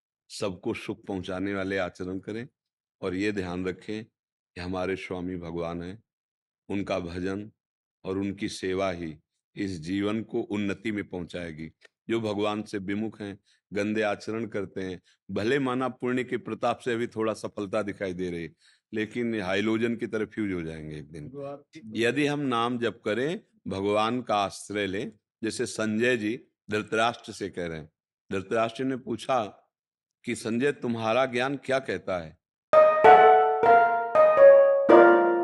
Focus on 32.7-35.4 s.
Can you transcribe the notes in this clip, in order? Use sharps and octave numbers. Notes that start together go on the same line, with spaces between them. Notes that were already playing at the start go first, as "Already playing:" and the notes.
D#5
A4 E5 F#5
A#4 F5
D#5
C#5
D#4 F4 A#4 C5 D5